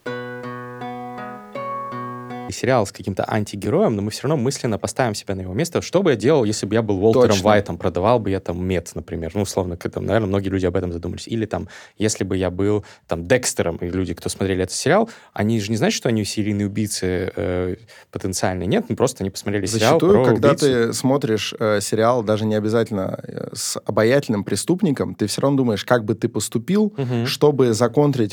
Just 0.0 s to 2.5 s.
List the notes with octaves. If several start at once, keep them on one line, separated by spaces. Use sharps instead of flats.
B2 B4
B2
B3
G#3
B2 C#5
B2
B3